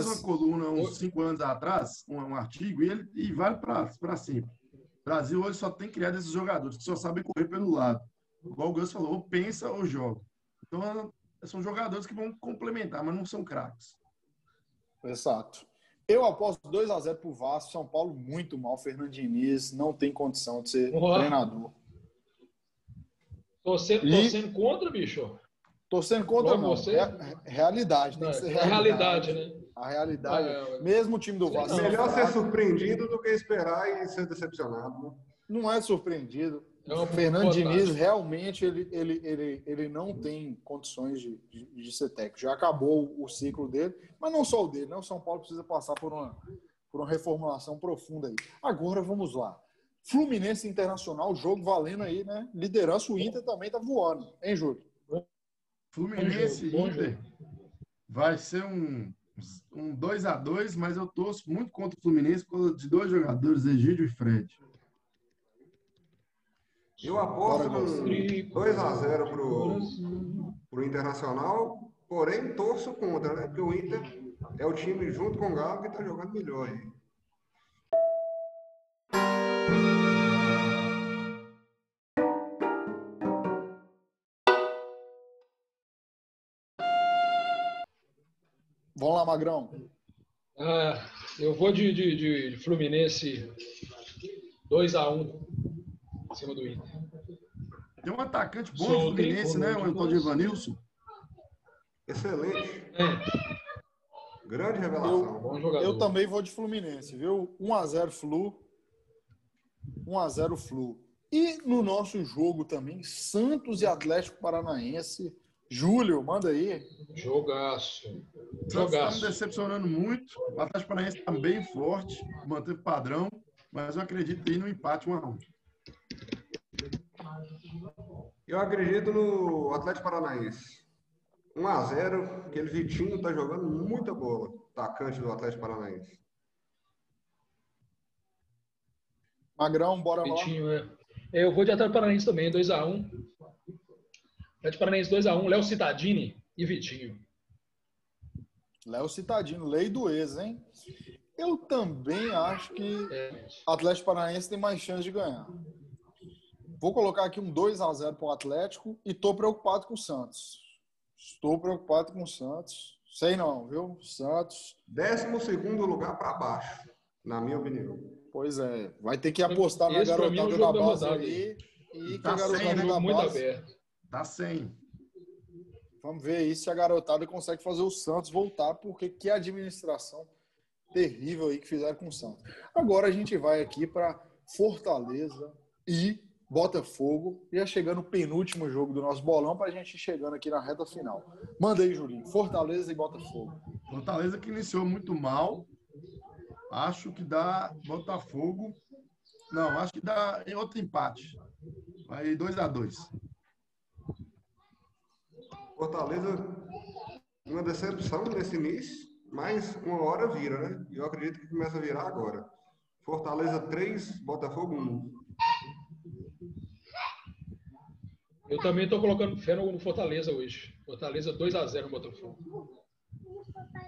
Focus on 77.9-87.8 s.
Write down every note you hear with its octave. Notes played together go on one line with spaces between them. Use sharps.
E5
G3 B3 A#4 G#5 C6
A#2 F3 A3 D6 D#6
B3 D4 D#4 B4
D4 E4 G4 G#4 A#4
G#3
G3 C4 D#4
F#3 A#4
F#4 B4 D#5
F5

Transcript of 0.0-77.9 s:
fez uma coluna uns cinco anos atrás, um, um artigo, e, ele, e vale para sempre. O Brasil hoje só tem criado esses jogadores que só sabem correr pelo lado. Igual o Gus falou, ou pensa ou joga. Então, são jogadores que vão complementar, mas não são craques. Exato. Eu aposto 2 a 0 pro Vasco. São Paulo muito mal. Fernando Diniz não tem condição de ser treinador. Torcendo, e... torcendo contra, bicho? Torcendo contra, não. Você? É, realidade. Tem não, que ser é realidade. realidade, né? A realidade. Ah, é, Mesmo o time do Vasco. É melhor ser surpreendido do que esperar e ser decepcionado. Né? Não é surpreendido. Não, Fernando Diniz realmente ele, ele, ele, ele não tem condições de, de, de, ser técnico. Já acabou o ciclo dele, mas não só o dele, né? O São Paulo precisa passar por uma, por uma reformulação profunda aí. Agora vamos lá. Fluminense Internacional, jogo valendo aí, né? Liderança, o Inter também tá voando, hein, Júlio? Fluminense e Inter vai ser um, um 2 a 2 mas eu torço muito contra o Fluminense por causa de dois jogadores, Egídio e Fred. Eu aposto no 2x0 pro, pro Internacional, porém torço contra, né? Porque o Inter é o time junto com o Galo que está jogando melhor aí.